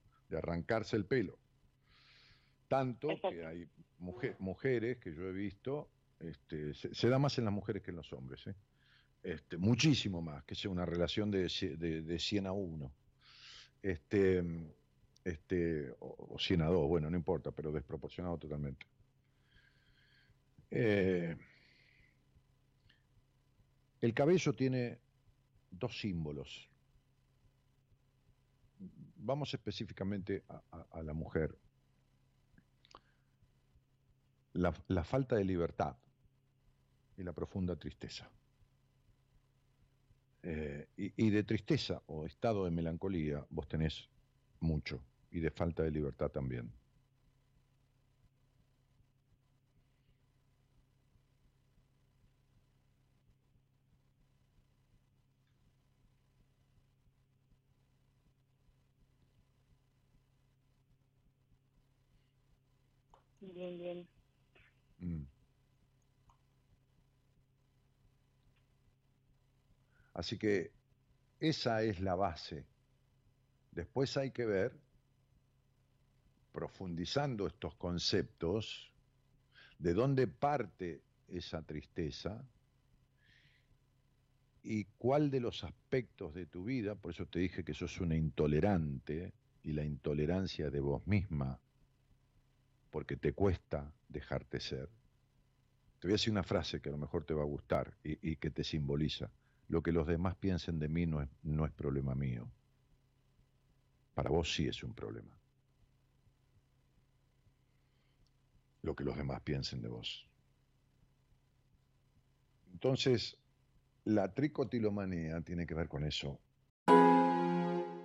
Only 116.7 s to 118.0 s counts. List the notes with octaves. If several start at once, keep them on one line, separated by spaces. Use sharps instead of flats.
F3 C4 G#4 B4 F#6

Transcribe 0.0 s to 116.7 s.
de arrancarse el pelo. Tanto que hay muje- mujeres que yo he visto, este, se, se da más en las mujeres que en los hombres, ¿eh? este, muchísimo más, que sea una relación de, de, de 100 a 1. Este, este, o, o 100 a 2, bueno, no importa, pero desproporcionado totalmente. Eh, el cabello tiene dos símbolos. Vamos específicamente a, la mujer. La, la falta de libertad y la profunda tristeza. Eh, y, y de tristeza o estado de melancolía vos tenés mucho y de falta de libertad también. Bien, bien. Mm. Así que esa es la base. Después hay que ver, profundizando estos conceptos, de dónde parte esa tristeza y cuál de los aspectos de tu vida, por eso te dije que sos una intolerante y la intolerancia de vos misma, porque te cuesta dejarte ser. Te voy a decir una frase que a lo mejor te va a gustar y, que te simboliza. Lo que los demás piensen de mí no es problema mío. Para vos sí es un problema. Lo que los demás piensen de vos. Entonces, la tricotilomanía tiene que ver con eso,